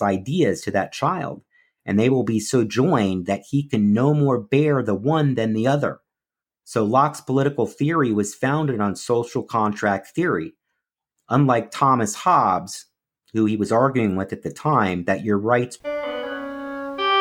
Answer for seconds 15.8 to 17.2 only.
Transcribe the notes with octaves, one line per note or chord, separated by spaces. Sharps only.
D4
B3
C#4
G4